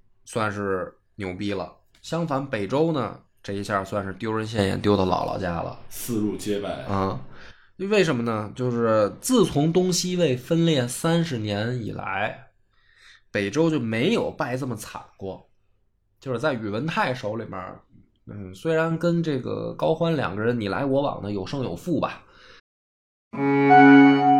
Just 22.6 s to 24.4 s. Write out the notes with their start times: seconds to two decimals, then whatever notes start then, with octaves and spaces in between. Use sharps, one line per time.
23.35 C#3
23.69 C#4 F#5